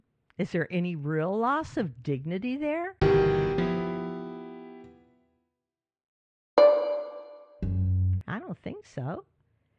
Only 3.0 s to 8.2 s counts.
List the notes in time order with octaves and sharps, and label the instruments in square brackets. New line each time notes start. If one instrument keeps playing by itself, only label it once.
[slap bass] G1 [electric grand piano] B2 D#3 E3 [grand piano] G4
[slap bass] F3 [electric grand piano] B3 E4
[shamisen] D5
[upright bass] F#2